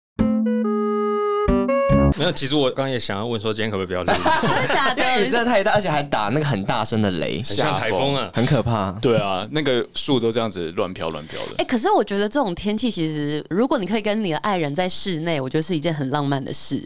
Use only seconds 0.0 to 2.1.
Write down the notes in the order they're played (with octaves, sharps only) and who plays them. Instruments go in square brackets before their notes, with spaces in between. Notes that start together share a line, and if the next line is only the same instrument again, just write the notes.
[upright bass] A3 [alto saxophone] C4
[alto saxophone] B4
G#4
[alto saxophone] G3 [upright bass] B3
[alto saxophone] C#5
[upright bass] C#2 D3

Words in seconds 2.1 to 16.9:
没有，其实我刚刚也想要问说，今天可不可以不要录音？真的假的？雨真的太大，而且还打那个很大声的雷，像台风啊，很可怕。对啊，那个树都这样子乱飘乱飘的。哎，可是我觉得这种天气，其实如果你可以跟你的爱人在室内，我觉得是一件很浪漫的事。